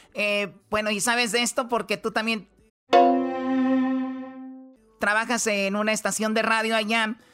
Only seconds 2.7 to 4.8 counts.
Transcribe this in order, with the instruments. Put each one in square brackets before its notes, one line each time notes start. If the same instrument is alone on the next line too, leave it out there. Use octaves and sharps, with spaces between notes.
[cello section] C4 [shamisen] F4 B4 C#5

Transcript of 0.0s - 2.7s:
eh, bueno, y sabes de esto porque tú también